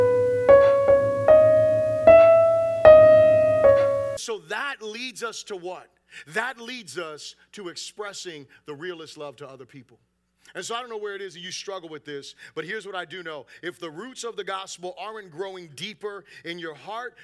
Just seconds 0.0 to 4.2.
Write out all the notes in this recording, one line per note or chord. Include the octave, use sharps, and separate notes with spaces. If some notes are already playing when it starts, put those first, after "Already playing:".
Already playing: B4
C#5
C#5
D#5
E5
D#5
C#5